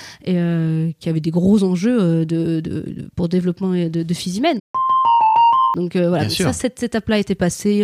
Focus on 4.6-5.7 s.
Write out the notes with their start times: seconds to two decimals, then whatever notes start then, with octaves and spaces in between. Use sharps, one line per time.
4.75 C6
4.89 C6
5.05 A#5
5.21 A5
5.36 A#5
5.53 C6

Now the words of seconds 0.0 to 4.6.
et euh, qui avait des gros enjeux euh, de, de, de- pour développement de, de Physimène.